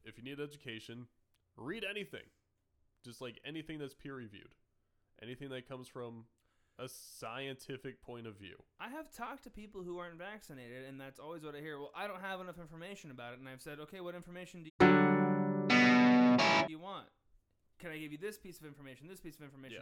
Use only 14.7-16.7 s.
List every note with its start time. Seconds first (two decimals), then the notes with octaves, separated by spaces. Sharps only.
14.80 D3 F#3 G3
15.70 B2
16.39 C#4 E4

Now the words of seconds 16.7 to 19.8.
you want? Can I give you this piece of information, this piece of information?